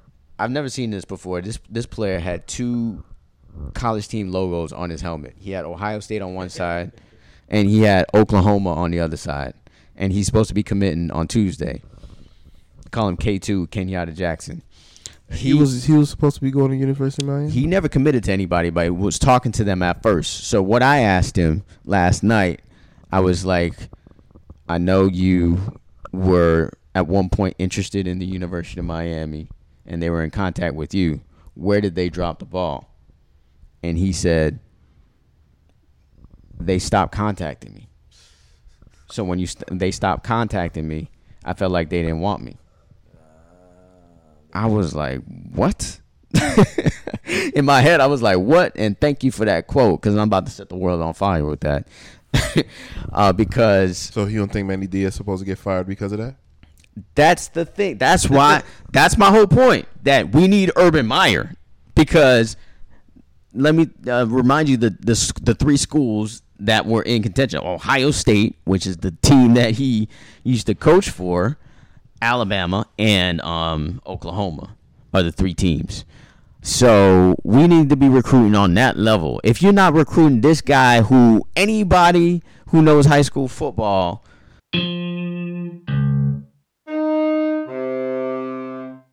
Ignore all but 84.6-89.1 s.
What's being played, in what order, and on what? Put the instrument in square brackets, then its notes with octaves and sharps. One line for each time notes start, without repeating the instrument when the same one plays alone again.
[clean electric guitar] F3
C#2
[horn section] D#4
C3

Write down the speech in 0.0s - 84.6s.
I've never seen this before. This this player had two college team logos on his helmet. He had Ohio State on one side and he had Oklahoma on the other side. And he's supposed to be committing on Tuesday. Call him K2 Kenyatta Jackson. He, was he was supposed to be going to University of Miami. He never committed to anybody, but he was talking to them at first. So what I asked him last night, I was like, I know you were at one point interested in the University of Miami and they were in contact with you. Where did they drop the ball? And he said, they stopped contacting me. So when you st- they stopped contacting me, I felt like they didn't want me. I was like, what? In my head, I was like, what? And thank you for that quote because I'm about to set the world on fire with that. uh, because so you don't think Manny Diaz supposed to get fired because of that? that's the thing. That's why. that's my whole point. That we need Urban Meyer because let me uh, remind you the, the the three schools that were in contention: Ohio State, which is the team that he used to coach for, Alabama, and um, Oklahoma are the three teams. So we need to be recruiting on that level. If you're not recruiting this guy, who anybody who knows high school football